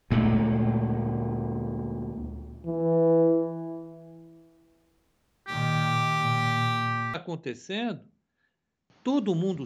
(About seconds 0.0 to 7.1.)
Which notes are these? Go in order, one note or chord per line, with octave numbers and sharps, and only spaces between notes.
D2 A#2 G#3 A3
E3
A#2 D#3 G4
A#2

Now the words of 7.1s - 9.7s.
acontecendo, todo mundo